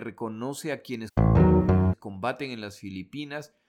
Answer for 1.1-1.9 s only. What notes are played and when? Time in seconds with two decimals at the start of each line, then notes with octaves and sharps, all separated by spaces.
1.17 A1
1.35 E2 D#3 E3 F#3
1.69 F#2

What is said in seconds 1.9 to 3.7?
combaten en las Filipinas